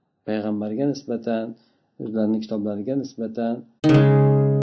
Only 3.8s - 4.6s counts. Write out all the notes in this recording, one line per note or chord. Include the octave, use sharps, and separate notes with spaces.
D#3
C#3
G#3